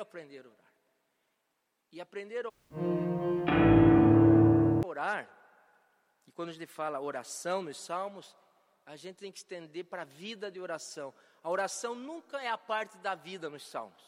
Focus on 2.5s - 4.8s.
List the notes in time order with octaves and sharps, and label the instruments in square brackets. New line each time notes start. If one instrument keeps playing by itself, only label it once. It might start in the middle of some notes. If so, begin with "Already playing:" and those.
[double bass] D#3 F3
F3
[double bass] A1 G2 [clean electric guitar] D3 E3
[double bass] E2 A2